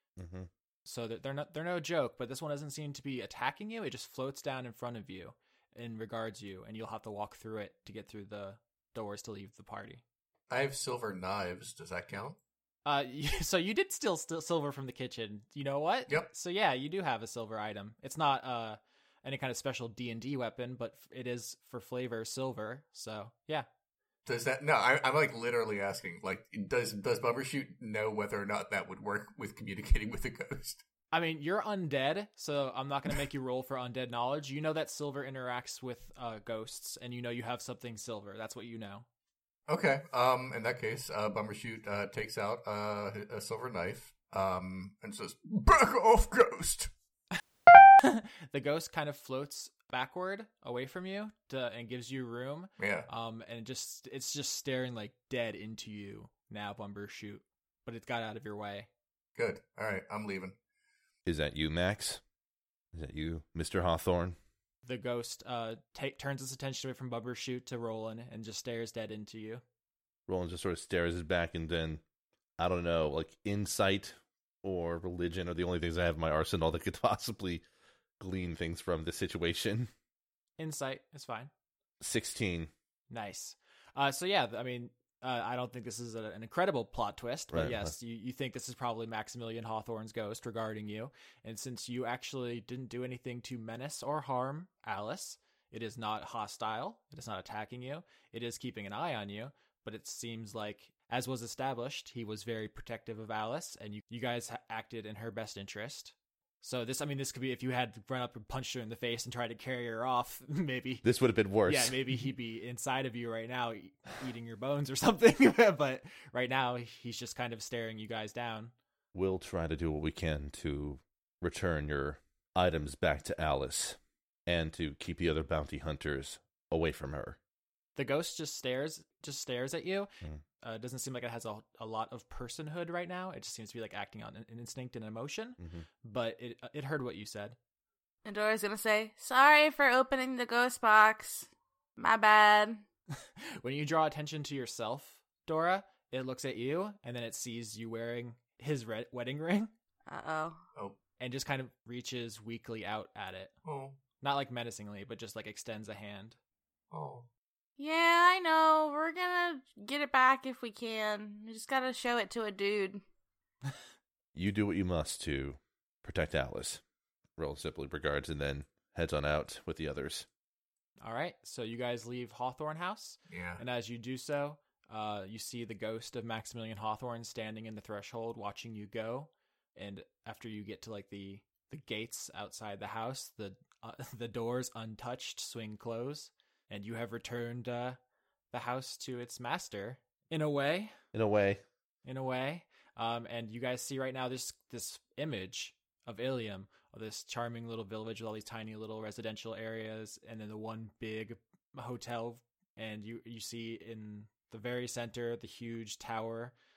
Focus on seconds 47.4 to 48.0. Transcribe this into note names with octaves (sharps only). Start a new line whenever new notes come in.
F5
G5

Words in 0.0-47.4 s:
Mm-hmm. So that they're not they're no joke. But this one doesn't seem to be attacking you. It just floats down in front of you and regards you, and you'll have to walk through it to get through the doors to leave the party. I have silver knives. Does that count? Uh, so you did steal st- silver from the kitchen. You know what? Yep. So yeah, you do have a silver item. It's not uh any kind of special D and D weapon, but f- it is for flavor silver. So yeah, Does that no? I, I'm like literally asking. Like, does does Bumbershoot know whether or not that would work with communicating with a ghost? I mean you're undead, so I'm not gonna make you roll for undead knowledge. You know that silver interacts with uh ghosts, and you know you have something silver. That's what you know. Okay. Um. In that case, uh, Bumbershoot uh, takes out uh, a silver knife. Um. And says, "Back off, ghost."